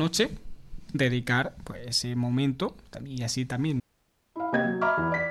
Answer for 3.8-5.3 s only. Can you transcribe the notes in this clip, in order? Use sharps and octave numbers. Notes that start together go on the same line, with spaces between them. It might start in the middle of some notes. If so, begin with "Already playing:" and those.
E4 F5
C3 A#3 C4 D#5 G#6
F#3
D#5 E5 A#5 B5 D6 F6
E2 E4
D5 B6